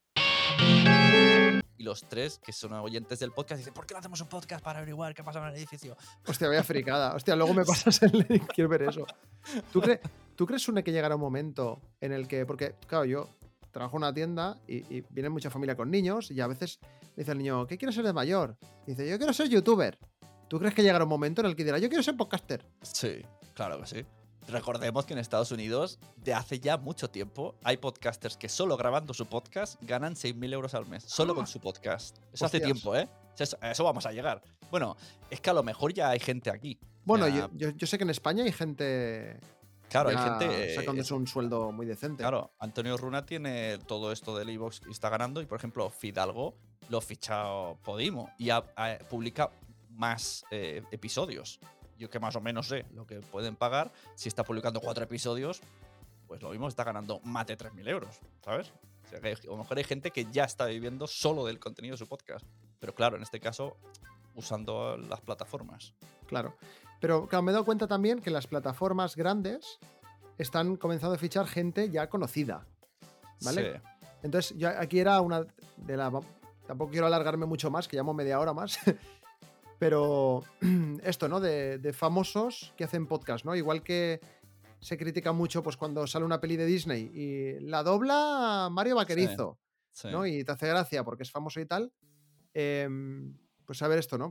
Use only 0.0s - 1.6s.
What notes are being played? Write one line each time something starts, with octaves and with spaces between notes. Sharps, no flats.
D#3 C#5
C3 F3 A3 A#3 G4
G4 G#4 C#5 E5 G#5
G3 C4 A4